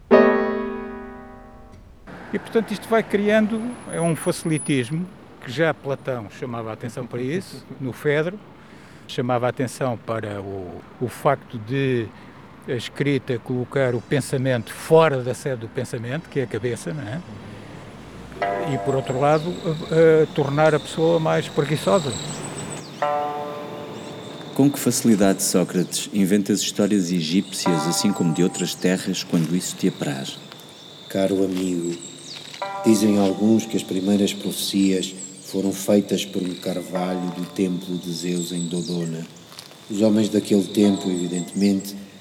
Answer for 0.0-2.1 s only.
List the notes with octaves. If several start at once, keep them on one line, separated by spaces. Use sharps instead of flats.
G3 A3 B3 G4 C#5 D#5